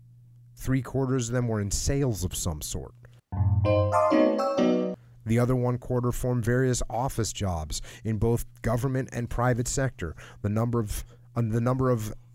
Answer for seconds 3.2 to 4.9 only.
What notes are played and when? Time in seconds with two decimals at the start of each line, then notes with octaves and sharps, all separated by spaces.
3.32 F#2 A2
3.64 G2 D#4 C5
3.92 D#5 F5 A5 C6 D6 D#6
4.10 A3 B3 C4 D#4 F#4 C#5
4.38 C#5 G5 E6
4.57 F#3 B3 D#4 F#4 D5 D#5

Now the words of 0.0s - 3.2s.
Three quarters of them were in sales of some sort.